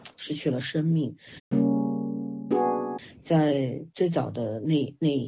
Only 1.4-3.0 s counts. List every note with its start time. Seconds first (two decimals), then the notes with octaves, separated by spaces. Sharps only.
1.51 C#3 G3 A#3 C#4
2.51 B3 D4 F#4 G#4